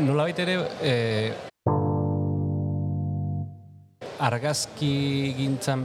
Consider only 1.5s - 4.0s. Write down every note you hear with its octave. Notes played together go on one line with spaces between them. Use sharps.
G2 A#2 D3